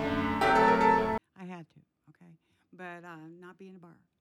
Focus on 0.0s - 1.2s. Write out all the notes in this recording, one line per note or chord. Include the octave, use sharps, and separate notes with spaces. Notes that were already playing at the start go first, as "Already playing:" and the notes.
Already playing: F#2 D3 A3
C3 F#3 A3 G4
A4
A#4
A4
A2 A3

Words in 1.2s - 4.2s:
I had to, okay, but uh, not be in a bar,